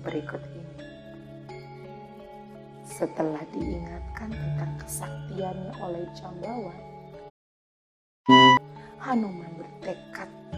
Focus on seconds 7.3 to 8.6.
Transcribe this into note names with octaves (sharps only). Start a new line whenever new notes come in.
C3 B5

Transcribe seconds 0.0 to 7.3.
berikut ini. Setelah diingatkan tentang kesaktiannya oleh Jambawan,